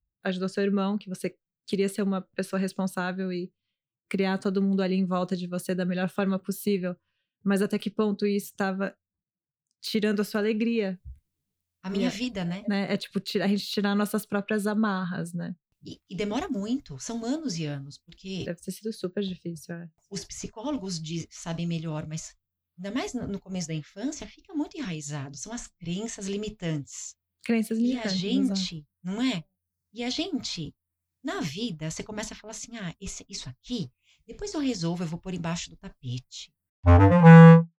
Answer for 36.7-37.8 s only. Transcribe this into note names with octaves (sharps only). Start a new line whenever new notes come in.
F2
G2
F3
E3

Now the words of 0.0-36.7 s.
ajudou seu irmão, que você queria ser uma pessoa responsável e criar todo mundo ali em volta de você da melhor forma possível. Mas até que ponto isso estava tirando a sua alegria? A minha é, vida, né? né? É tipo a gente tirar nossas próprias amarras, né? E, e, demora muito, são anos e anos, porque. Deve ter sido super difícil, é. Os psicólogos de, sabem melhor, mas ainda mais no, no, começo da infância, fica muito enraizado. São as crenças limitantes. Crenças limitantes. E a gente, exatamente. não é? E a gente, na vida, você começa a falar assim: ah, esse, isso aqui, depois eu resolvo, eu vou pôr embaixo do tapete.